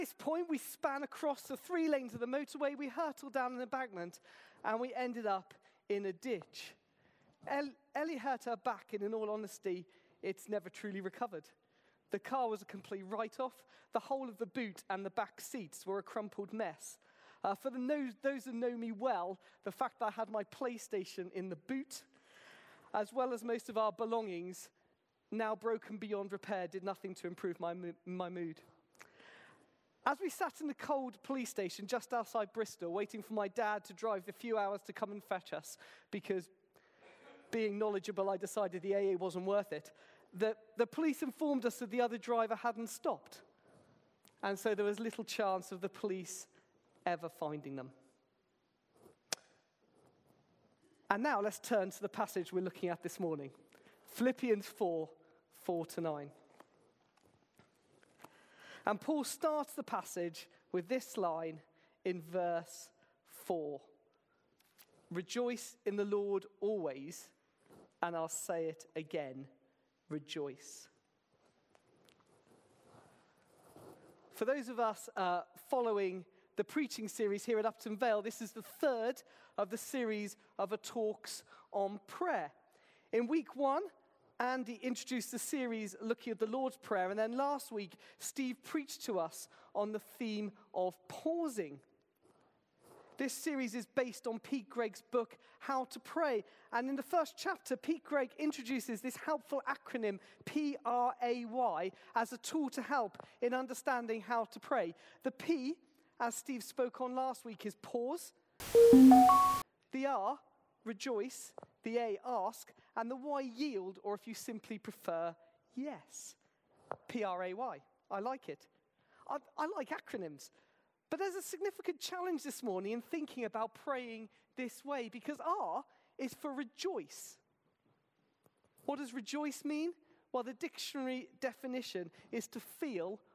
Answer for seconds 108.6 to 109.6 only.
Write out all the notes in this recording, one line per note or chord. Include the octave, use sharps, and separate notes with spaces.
A#4
C4
F#5
C#6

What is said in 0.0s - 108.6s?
this point, we span across the three lanes of the motorway, we hurtled down an embankment, and we ended up in a ditch. El- Ellie hurt her back, and in all honesty, it's never truly recovered. The car was a complete write off. The whole of the boot and the back seats were a crumpled mess. Uh, for the those who know me well, the fact that I had my PlayStation in the boot, as well as most of our belongings, now broken beyond repair, did nothing to improve my, mo- my mood. As we sat in the cold police station just outside Bristol, waiting for my dad to drive the few hours to come and fetch us, because being knowledgeable, I decided the AA wasn't worth it, the, the police informed us that the other driver hadn't stopped. And so there was little chance of the police ever finding them. And now let's turn to the passage we're looking at this morning Philippians 4 4 to 9. And Paul starts the passage with this line in verse 4 Rejoice in the Lord always, and I'll say it again rejoice. For those of us uh, following the preaching series here at Upton Vale, this is the third of the series of a talks on prayer. In week one, Andy introduced the series looking at the Lord's Prayer. And then last week, Steve preached to us on the theme of pausing. This series is based on Pete Greig's book, How to Pray. And in the first chapter, Pete Greig introduces this helpful acronym, P R A Y, as a tool to help in understanding how to pray. The P, as Steve spoke on last week, is pause,